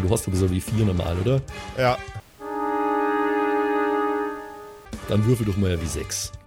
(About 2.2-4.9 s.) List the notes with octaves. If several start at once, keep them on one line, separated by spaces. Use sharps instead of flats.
D4 D#4 G#4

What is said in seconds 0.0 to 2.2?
Du hast aber so W4 normal, oder? Ja.